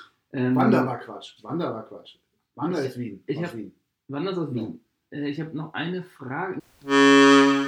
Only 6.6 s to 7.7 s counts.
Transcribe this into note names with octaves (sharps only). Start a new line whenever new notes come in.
C#3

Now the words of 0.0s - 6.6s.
Ähm, Wander war Quatsch. Wander war Quatsch. Wander ist Wien. ich hab- Wien. Wander ist aus Wien. Äh, ich habe noch eine Frage.